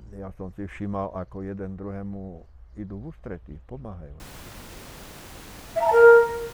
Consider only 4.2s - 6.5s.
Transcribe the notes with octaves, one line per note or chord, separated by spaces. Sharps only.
E5
A#5
A5
A#4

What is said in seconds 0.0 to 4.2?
ja som si všímal, ako jeden druhému idú v ústretí, pomáhajú.